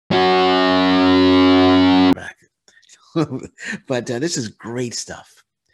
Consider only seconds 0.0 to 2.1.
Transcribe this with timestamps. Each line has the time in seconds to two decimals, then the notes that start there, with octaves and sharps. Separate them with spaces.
0.12 C#4 F#4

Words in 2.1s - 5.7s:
back. but uh, this is great stuff.